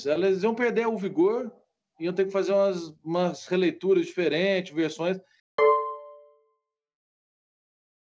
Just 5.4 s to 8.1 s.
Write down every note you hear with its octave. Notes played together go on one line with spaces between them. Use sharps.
A4 D5 C6